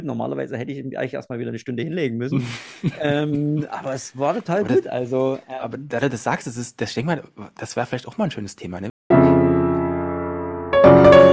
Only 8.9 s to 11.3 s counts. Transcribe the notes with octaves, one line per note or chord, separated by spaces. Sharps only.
F2 C#3 F3 E5
C#5
F#2 C#3 F3 D5
D5
C#5